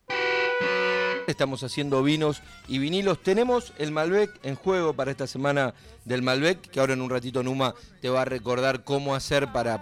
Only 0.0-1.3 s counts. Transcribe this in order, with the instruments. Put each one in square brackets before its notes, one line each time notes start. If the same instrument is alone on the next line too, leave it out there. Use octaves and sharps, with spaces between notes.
[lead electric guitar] F#4 G4 [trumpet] B4
[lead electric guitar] F#3 C#4